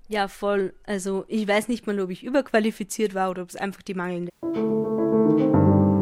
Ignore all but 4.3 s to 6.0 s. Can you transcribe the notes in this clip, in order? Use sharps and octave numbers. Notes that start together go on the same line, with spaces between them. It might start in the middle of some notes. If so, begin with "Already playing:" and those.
E4
A3
A3
A3
E4
A3
D#3
C4
G2
G3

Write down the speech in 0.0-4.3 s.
Ja, voll. Also ich weiß nicht mal, ob ich überqualifiziert war oder ob es einfach die mangelnde